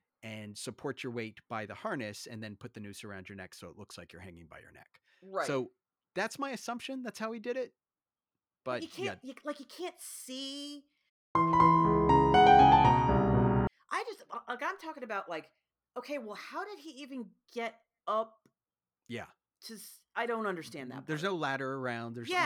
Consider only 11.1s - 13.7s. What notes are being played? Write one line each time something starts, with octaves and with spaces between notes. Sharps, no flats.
E3 C6
B5
E3 C6
C#2
C#3 A#5
C#2 F#5
G5
C#3 G#5
A5
B2 A#5
C2
B2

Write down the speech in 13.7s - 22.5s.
I just uh, like I'm talking about like okay, well, how did he even get up yeah. to? i don't understand that. There's part. no ladder around. There's yeah.